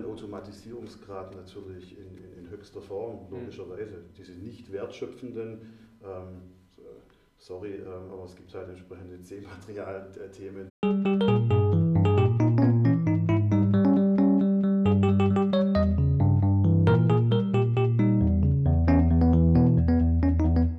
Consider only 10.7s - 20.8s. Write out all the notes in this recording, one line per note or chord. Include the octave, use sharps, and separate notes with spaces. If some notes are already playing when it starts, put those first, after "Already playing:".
G3 G#4
G3 G4
A#4
A#2 G#4
G2 G#4
E3
G2
G#4
A#2 G4
A#2 D#4
C#4
A#2 B3
E3 C#4
G#2 D#4
G#2 E4
G3 D#4
G3
C#4
G3
G3 C#4
G3
G3
G2 G#4
G4
G3
G4
G3
G4
G3 C#5
E2 D#5
C#3
G2
G2
E3
A#2 A#4
A#2 G#4
G3 A#4
A#2 G4
A#2 G4
G3 D#4
E2
C#3
E2
E2 C#4
E2
B3
E3
B2 B3
E2
B3
E2
E2 C#4
D#4
E2
B3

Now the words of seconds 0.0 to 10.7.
Automatisierungsgrad natürlich in, in, in höchster Form, mhm. logischerweise. Mhm. Diese nicht wertschöpfenden ähm, sorry, ähm, aber es gibt halt entsprechende C-Material-Themen,